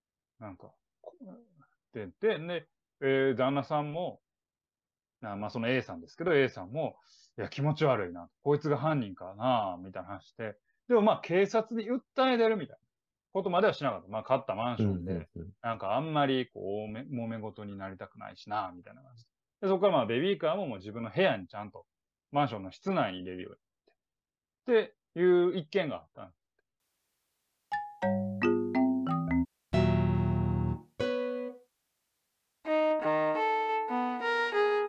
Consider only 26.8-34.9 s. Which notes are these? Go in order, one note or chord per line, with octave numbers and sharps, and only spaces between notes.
G#5 A6
G#2 G3 C#5 F#5 A#5
B3 F4 G#4
C4 E5 G5
E3 G5 D#6
D#2 C4
D#2 A#2 F#3 E5
B3 B4 C#5
D#4
D#3
A4
B3
A#4
G#4